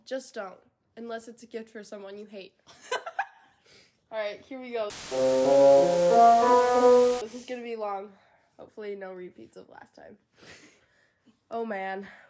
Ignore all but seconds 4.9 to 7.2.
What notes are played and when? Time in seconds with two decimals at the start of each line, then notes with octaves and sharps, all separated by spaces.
5.12 C3
5.44 C#3
5.77 F3
6.10 A#3
6.42 B3
6.75 B3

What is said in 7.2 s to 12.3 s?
This is gonna be long. Hopefully, no repeats of last time. Oh man,